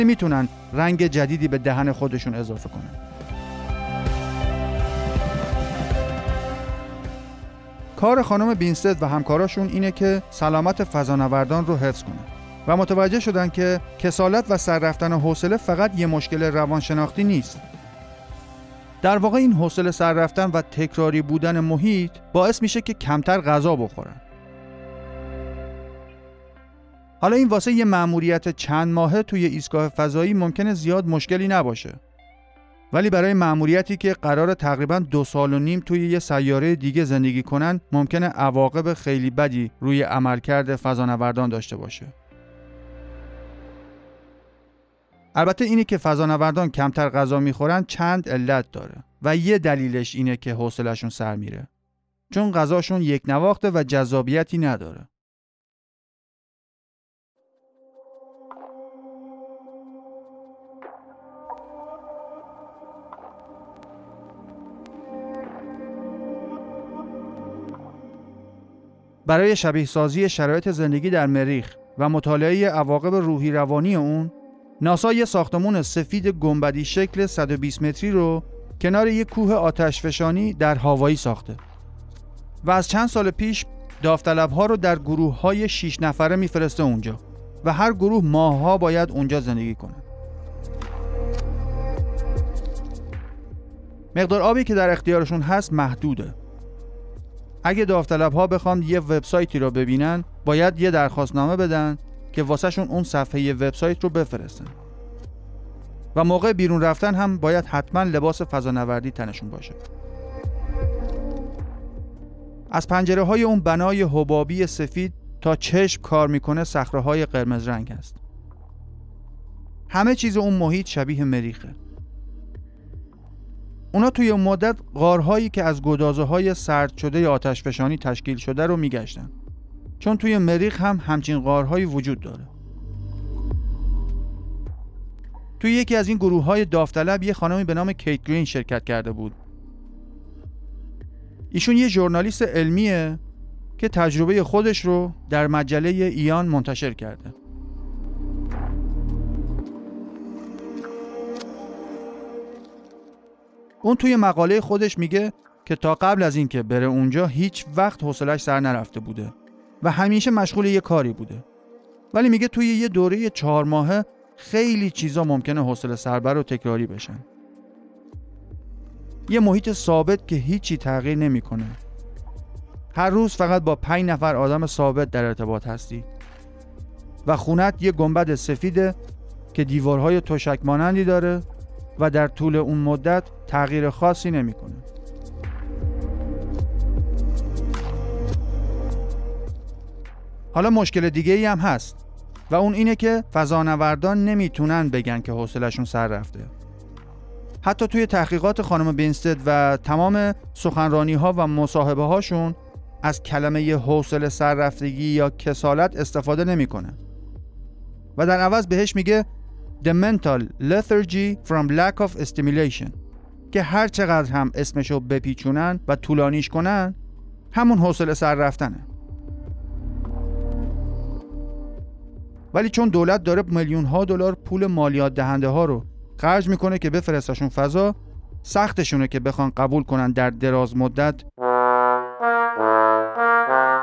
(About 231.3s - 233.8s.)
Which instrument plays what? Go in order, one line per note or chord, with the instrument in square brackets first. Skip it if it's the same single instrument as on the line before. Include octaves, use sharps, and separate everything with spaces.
[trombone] B2
A#3
A2
A#3
C3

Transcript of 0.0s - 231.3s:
می‌تونن رنگ جدیدی به دهن خودشون اضافه کنن. کار خانم بینستد و همکاراشون اینه که سلامت فضانوردان رو حفظ کنن. و متوجه شدن که کسالت و سر رفتن حوصله فقط یه مشکل روانشناختی نیست در واقع این حوصله سر رفتن و تکراری بودن محیط باعث میشه که کمتر غذا بخورن. حالا این واسه یه مأموریت چند ماهه توی ایستگاه فضایی ممکنه زیاد مشکلی نباشه. ولی برای مأموریتی که قرار تقریبا دو سال و نیم توی یه سیاره دیگه زندگی کنن ممکنه عواقب خیلی بدی روی عملکرد فضانوردان داشته باشه. البته اینی که فضانوردان کمتر غذا می‌خورن چند علت داره و یه دلیلش اینه که حوصلهشون سر میره. چون غذاشون یک نواخته و جذابیتی نداره. برای شبیه سازی شرایط زندگی در مریخ و مطالعه عواقب روحی روانی اون ناسا یه ساختمون سفید گنبدی شکل 120 متری رو کنار یک کوه آتش فشانی در هاوایی ساخته. و از چند سال پیش داوطلب ها رو در گروه های 6 نفره میفرسته اونجا و هر گروه ماهها باید اونجا زندگی کنه. مقدار آبی که در اختیارشون هست محدوده. اگه داوطلب ها بخوان یه وبسایتی رو ببینن باید یه درخواستنامه بدن که واسهشون اون صفحه وبسایت رو بفرستن. و موقع بیرون رفتن هم باید حتما لباس فضانوردی تنشون باشه. از پنجره های اون بنای حبابی سفید تا چشم کار می‌کنه صخره های قرمز رنگ است. همه چیز اون محیط شبیه مریخه. اونا توی اون مدت غارهایی که از گدازه های سرد شده آتش فشانی تشکیل شده رو میگشتن. چون توی مریخ هم همچین غارهایی وجود داره. توی یکی از این گروه های داوطلب یه خانمی به نام کیت گرین شرکت کرده بود. ایشون یه ژورنالیست علمیه که تجربه خودش رو در مجله ایان منتشر کرده. اون توی مقاله خودش میگه که تا قبل از اینکه بره اونجا هیچ وقت حوصلش سر نرفته بوده. و همیشه مشغول یه کاری بوده. ولی میگه توی یه دوره چهار ماهه خیلی چیزا ممکنه حوصله سربر و تکراری بشن. یه محیط ثابت که هیچی تغییر نمی‌کنه. هر روز فقط با پنج نفر آدم ثابت در ارتباط هستی. و خونت یه گنبد سفیده که دیوارهای تشک مانندی داره و در طول اون مدت تغییر خاصی نمی‌کنه. حالا مشکل دیگه ای هم هست و اون اینه که فضانوردان نمی‌تونن بگن که حوصلشون سر رفته. حتی توی تحقیقات خانم بینستد و تمام سخنرانی ها و مصاحبه هاشون از کلمه حوصله سر رفتگی یا کسالت استفاده نمی‌کنه. و در عوض بهش میگه The mental lethargy from lack of stimulation که هر چقدر هم اسمشو بپیچونن و طولانیش کنن همون حوصله سر رفتنه. ولی چون دولت داره میلیون ها دلار پول مالیات دهنده ها رو خرج می‌کنه که بفرستشون فضا سختشونه که بخوان قبول کنن در دراز مدت